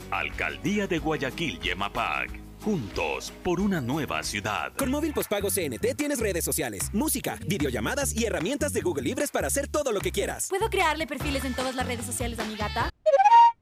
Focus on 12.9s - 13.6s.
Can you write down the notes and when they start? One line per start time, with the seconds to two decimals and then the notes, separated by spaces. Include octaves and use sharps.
13.06 D#5
13.12 C#5
13.18 G5
13.24 G#5
13.30 A#5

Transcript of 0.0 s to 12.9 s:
Alcaldía de Guayaquil y EMAPAC. Juntos por una nueva ciudad. Con móvil postpago CNT tienes redes sociales, música, videollamadas y herramientas de Google Libres para hacer todo lo que quieras. ¿Puedo crearle perfiles en todas las redes sociales a mi gata?